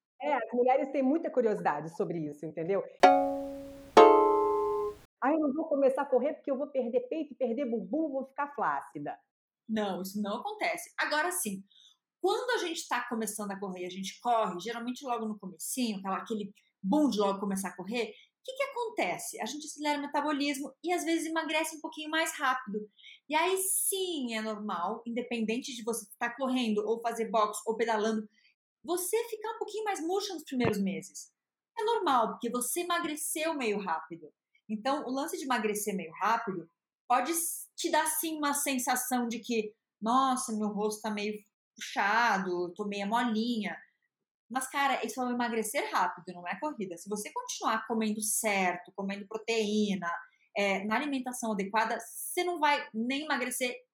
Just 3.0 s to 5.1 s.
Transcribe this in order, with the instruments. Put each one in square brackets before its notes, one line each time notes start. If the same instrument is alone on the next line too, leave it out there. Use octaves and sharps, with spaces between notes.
[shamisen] C#4 D#5 F#5
[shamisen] D#4 F4 C#5 [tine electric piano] G#4 C6 [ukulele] A4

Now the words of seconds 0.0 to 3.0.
É, as mulheres têm muita curiosidade sobre isso, entendeu?